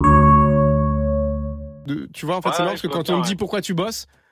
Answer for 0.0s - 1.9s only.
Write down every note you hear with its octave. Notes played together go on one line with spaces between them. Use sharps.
D2 C#5